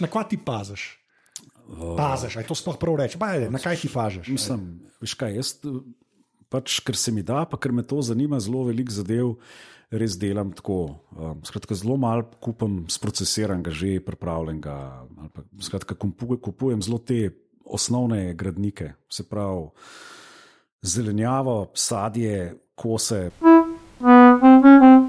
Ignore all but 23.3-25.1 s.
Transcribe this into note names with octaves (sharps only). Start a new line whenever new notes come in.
E4
B3
C4
C#4
C4